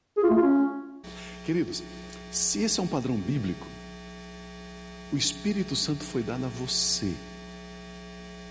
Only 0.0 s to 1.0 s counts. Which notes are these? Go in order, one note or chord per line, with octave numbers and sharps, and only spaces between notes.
G#4
F4
A3
F4
C#4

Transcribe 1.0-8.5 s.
Queridos, se esse é um padrão bíblico, o Espírito Santo foi dado a você